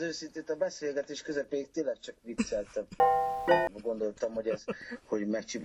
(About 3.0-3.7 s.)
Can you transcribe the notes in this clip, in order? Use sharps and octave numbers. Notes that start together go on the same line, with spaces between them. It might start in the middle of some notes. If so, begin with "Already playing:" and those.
Already playing: B4 E5 G5 C6
F4 C5 E5 A5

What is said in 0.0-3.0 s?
őszintét, a beszélgetés közepéig tényleg csak vicceltem,